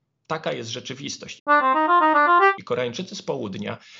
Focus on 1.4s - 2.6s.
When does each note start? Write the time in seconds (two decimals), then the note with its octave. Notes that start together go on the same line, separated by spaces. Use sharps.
1.48 D4
1.61 C4
1.75 D#4
1.88 F4
2.01 D#4
2.14 D4
2.27 F4
2.40 G4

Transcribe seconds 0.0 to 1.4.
Taka jest rzeczywistość.